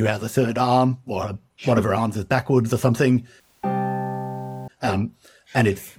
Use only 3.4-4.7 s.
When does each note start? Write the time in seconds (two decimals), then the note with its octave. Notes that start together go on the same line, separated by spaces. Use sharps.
3.63 C3 G3 G4 D#5 G5 A5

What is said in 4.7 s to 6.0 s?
Um, and it's